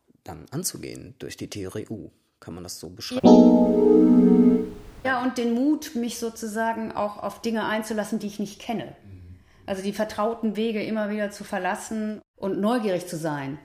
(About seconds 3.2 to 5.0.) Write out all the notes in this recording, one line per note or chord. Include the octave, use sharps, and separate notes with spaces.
F#3 A#3 B3 D#4 G#4 A4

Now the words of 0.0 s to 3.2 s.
dann anzugehen durch die Theorie U. Kann man das so beschreiben?